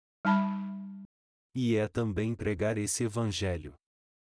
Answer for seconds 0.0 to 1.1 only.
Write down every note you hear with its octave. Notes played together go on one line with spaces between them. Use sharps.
G3 D#4 E5 A5 B5